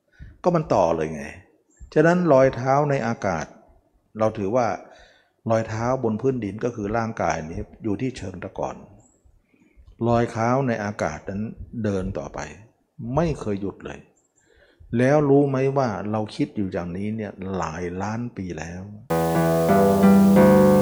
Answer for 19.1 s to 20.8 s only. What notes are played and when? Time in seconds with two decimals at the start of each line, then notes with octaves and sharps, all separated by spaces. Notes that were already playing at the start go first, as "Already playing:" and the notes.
Already playing: E2
19.35 E3
19.68 G2
20.03 G3
20.36 D2